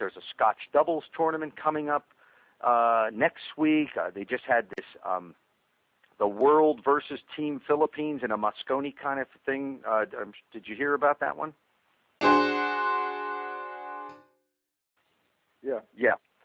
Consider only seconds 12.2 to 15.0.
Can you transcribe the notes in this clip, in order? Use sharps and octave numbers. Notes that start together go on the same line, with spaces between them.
D4 F#4 G#4 C5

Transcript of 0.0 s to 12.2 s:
There's a Scotch doubles tournament coming up uh, next week. Uh, they just had this um, the World versus Team Philippines in a Mosconi kind of thing. Uh, um, did you hear about that one?